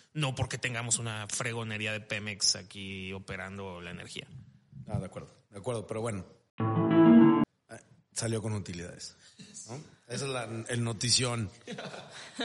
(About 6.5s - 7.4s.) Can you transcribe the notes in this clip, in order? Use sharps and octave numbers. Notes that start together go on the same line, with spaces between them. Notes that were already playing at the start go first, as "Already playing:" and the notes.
A2
E3
E4
A#3
D3